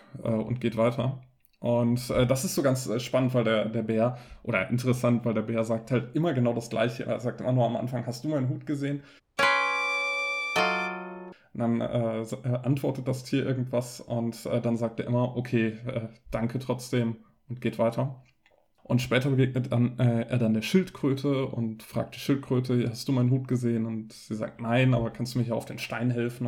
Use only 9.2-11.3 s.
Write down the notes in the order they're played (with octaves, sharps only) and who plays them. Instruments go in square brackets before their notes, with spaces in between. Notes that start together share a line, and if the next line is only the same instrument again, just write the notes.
[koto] C#4 B4 [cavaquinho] C#5 C6 [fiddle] D6
[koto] F#3 F4 [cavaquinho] A4 D#5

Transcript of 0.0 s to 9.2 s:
äh, und geht weiter. Und äh, das ist so ganz äh, spannend, weil der, der Bär, oder interessant, weil der Bär sagt halt immer genau das Gleiche. Er sagt immer nur am Anfang, hast du meinen Hut gesehen?